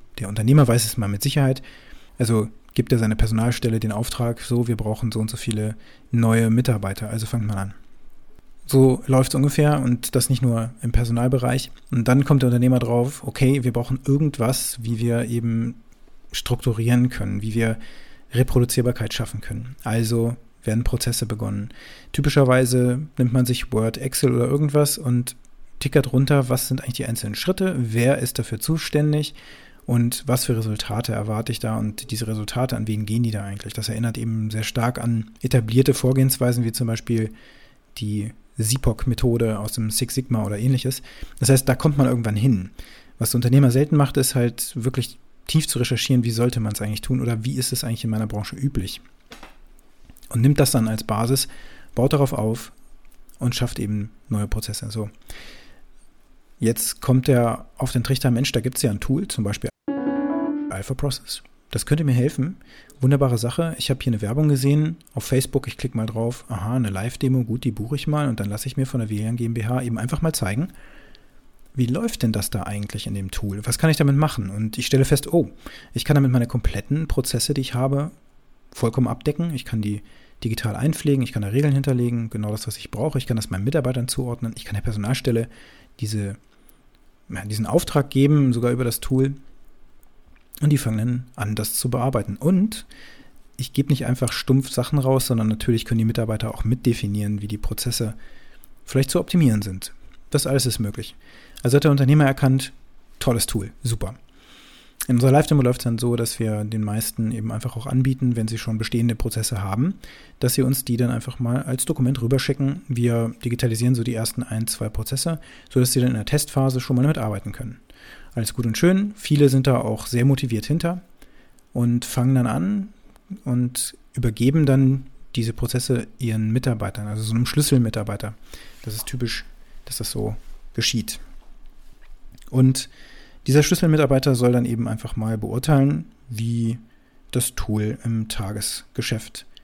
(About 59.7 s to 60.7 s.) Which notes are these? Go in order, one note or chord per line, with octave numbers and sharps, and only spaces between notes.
C#4
B3
C#4
D4
E4
D4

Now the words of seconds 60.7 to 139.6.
Alpha Process. Das könnte mir helfen. Wunderbare Sache. Ich habe hier eine Werbung gesehen auf Facebook. Ich klicke mal drauf. Aha, eine Live-Demo. Gut, die buche ich mal. Und dann lasse ich mir von der WLAN GmbH eben einfach mal zeigen, wie läuft denn das da eigentlich in dem Tool? Was kann ich damit machen? Und ich stelle fest, oh, ich kann damit meine kompletten Prozesse, die ich habe, vollkommen abdecken. Ich kann die digital einpflegen. Ich kann da Regeln hinterlegen. Genau das, was ich brauche. Ich kann das meinen Mitarbeitern zuordnen. Ich kann der Personalstelle diese diesen Auftrag geben, sogar über das Tool. Und die fangen dann an, das zu bearbeiten. Und ich gebe nicht einfach stumpf Sachen raus, sondern natürlich können die Mitarbeiter auch mitdefinieren, wie die Prozesse vielleicht zu optimieren sind. Das alles ist möglich. Also hat der Unternehmer erkannt, tolles Tool, super. In unserer Live-Demo läuft es dann so, dass wir den meisten eben einfach auch anbieten, wenn sie schon bestehende Prozesse haben, dass sie uns die dann einfach mal als Dokument rüberschicken. Wir digitalisieren so die ersten ein, zwei Prozesse, sodass sie dann in der Testphase schon mal damit arbeiten können. Alles gut und schön. Viele sind da auch sehr motiviert hinter und fangen dann an und übergeben dann diese Prozesse ihren Mitarbeitern, also so einem Schlüsselmitarbeiter. Das ist typisch, dass das so geschieht. Und dieser Schlüsselmitarbeiter soll dann eben einfach mal beurteilen, wie das Tool im Tagesgeschäft